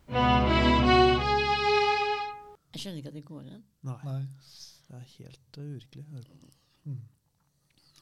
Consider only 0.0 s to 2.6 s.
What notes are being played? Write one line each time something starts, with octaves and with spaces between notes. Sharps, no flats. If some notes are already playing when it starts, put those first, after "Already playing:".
C#2 B2 B3
E4
F#4
G#4